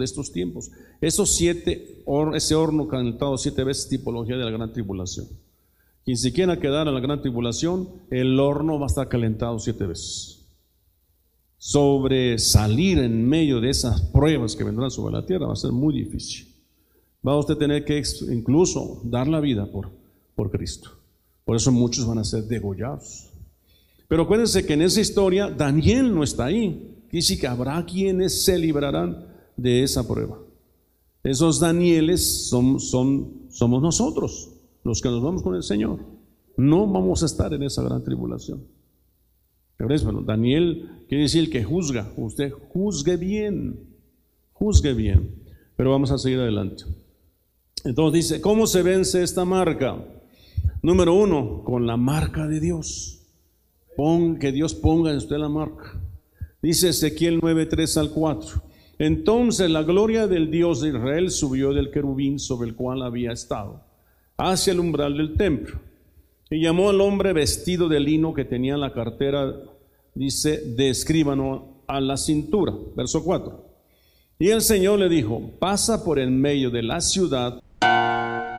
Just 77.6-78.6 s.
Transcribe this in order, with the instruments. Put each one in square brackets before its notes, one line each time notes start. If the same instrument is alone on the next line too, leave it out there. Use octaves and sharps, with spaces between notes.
[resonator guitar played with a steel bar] A#2 [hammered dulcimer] F#5